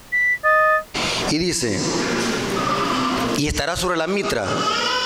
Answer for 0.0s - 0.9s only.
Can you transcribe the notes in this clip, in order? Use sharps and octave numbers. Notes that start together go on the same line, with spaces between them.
B6
D#5 A6